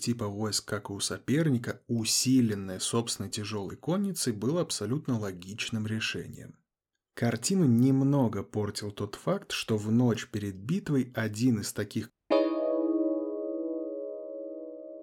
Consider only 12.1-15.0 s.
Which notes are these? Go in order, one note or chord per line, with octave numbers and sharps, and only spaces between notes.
D#4 E4 G#4 B4 C#5 D#5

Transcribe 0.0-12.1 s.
типа войск, как и у соперника, усиленное собственной тяжелой конницей, было абсолютно логичным решением. Картину немного портил тот факт, что в ночь перед битвой один из таких